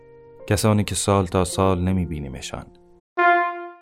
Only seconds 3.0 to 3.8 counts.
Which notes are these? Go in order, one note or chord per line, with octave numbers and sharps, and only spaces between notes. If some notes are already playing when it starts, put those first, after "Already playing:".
F4